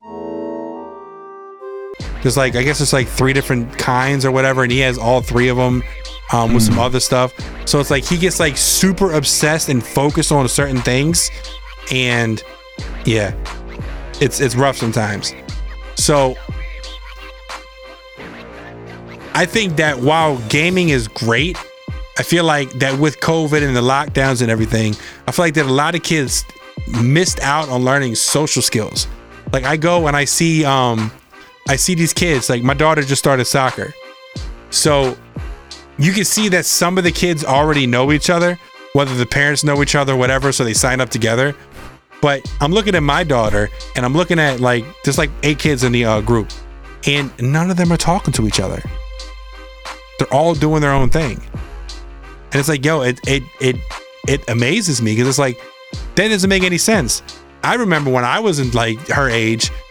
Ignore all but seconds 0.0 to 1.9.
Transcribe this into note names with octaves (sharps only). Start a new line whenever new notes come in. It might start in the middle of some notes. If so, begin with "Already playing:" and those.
E2 A3 A#5
G4
G4 C5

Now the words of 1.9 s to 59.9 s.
There's like I guess it's like three different kinds or whatever, and he has all three of them um, with some other stuff. So it's like he gets like super obsessed and focused on certain things, and yeah, it's it's rough sometimes. So I think that while gaming is great, I feel like that with COVID and the lockdowns and everything, I feel like that a lot of kids missed out on learning social skills. Like I go and I see um I see these kids, like my daughter just started soccer. So you can see that some of the kids already know each other, whether the parents know each other, whatever, so they sign up together. But I'm looking at my daughter and I'm looking at like there's like eight kids in the uh, group, and none of them are talking to each other. They're all doing their own thing. And it's like, yo, it it it it amazes me because it's like that doesn't make any sense. I remember when I was in like her age,